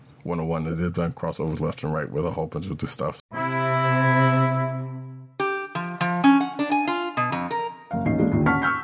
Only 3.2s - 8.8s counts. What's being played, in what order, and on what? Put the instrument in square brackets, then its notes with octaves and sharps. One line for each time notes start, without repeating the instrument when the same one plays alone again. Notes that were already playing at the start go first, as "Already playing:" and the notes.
[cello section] C3 [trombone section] E4
[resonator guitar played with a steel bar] G4
F3
F3
C#4
F#5
D4
G#5
F4
B2
F2
A#4
[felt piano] F#1 F5
D#1 A1 C#4 D#4 C7
E3 G#3 A#3 D4
D#2 A#2 D3 D#3
C#4 F#5 A5 C#6 F6 B6
C#6 E6 F6 G6 B6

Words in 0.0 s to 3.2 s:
one on one. They've done crossovers left and right with a whole bunch of this stuff.